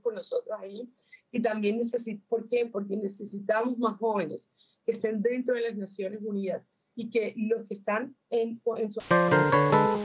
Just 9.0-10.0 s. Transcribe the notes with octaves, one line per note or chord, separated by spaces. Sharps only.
F3 C5 D5
D3 A#4 C5
D3 B4 C#5
G#3 A4 B4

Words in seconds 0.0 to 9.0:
con nosotros ahí. Y también necesitamos, ¿por qué? Porque necesitamos más jóvenes que estén dentro de las Naciones Unidas y que los que están en, en su